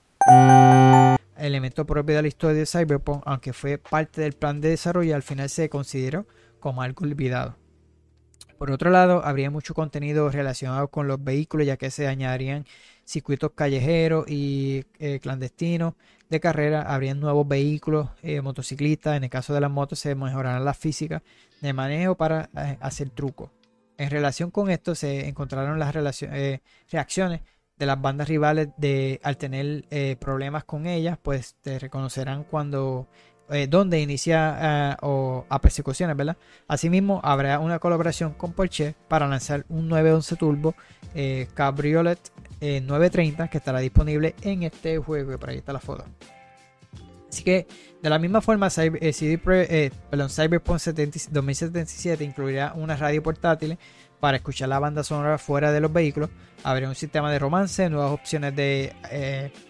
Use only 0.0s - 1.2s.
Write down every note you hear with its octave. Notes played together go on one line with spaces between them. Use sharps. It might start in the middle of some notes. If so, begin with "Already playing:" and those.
G5
C3 F#5
G5
G5
A5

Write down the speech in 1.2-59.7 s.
elemento propio de la historia de Cyberpunk, aunque fue parte del plan de desarrollo, al final se consideró como algo olvidado. Por otro lado, habría mucho contenido relacionado con los vehículos, ya que se añadirían circuitos callejeros y eh, clandestinos de carrera, habrían nuevos vehículos, eh, motociclistas, en el caso de las motos se mejorarán las físicas de manejo para eh, hacer trucos. En relación con esto se encontraron las eh, reacciones de las bandas rivales de al tener problemas con ellas, pues te reconocerán cuando eh, donde inicia eh, o a persecuciones, ¿verdad? Asimismo, habrá una colaboración con Porsche para lanzar un 911 Turbo eh, Cabriolet eh, 930 que estará disponible en este juego. Por ahí está la foto. Así que, de la misma forma, Cyberpunk 70 2077 incluirá una radio portátil para escuchar la banda sonora fuera de los vehículos. Habrá un sistema de romance, nuevas opciones de